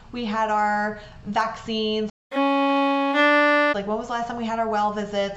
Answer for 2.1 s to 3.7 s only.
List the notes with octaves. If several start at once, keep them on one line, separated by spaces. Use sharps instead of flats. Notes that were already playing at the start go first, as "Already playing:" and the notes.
C#4
D4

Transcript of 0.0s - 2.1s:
we had our vaccines?